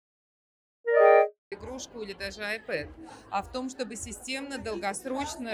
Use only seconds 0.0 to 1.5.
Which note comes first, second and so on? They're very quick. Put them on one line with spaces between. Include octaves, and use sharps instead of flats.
A#4 D5 D#5 G#4 G5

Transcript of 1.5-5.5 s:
игрушку или даже iPad, а в том, чтобы системно, долгосрочно